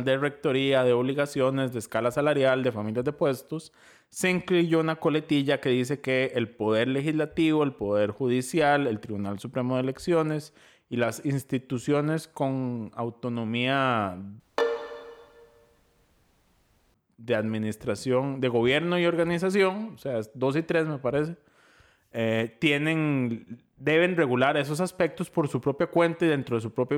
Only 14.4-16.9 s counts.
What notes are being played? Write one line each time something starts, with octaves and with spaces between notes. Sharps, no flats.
A#4 D5